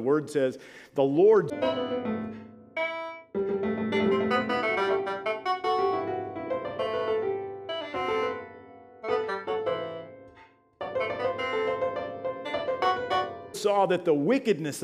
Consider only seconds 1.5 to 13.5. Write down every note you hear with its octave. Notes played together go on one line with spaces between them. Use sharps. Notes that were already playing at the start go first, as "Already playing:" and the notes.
Already playing: C4 D4
C4 E4
B3
B3
A3
E4
G3
G3
A3
A3
G3 D4
A3
G3 C4
A3
B3
C4
B3 E4
A3
F#4
G3
A3 G4
G3
A3
F#4
F#4 A4
G4
E4
F#4
E4
C5
D5
A3 C5
B4
A4
G4
E4
D4
C4 F#4
A4
B4
A3
B3 A4
G3
F#3 A4
E3 C5
F#3 D5
A3 C5
D5
B3
C5
C4 B4
A4
C5
C5
D5
C5
D4
E4 D5
C5
F#4 B4
B4
F#4 D5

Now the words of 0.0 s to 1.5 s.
the word says, The Lord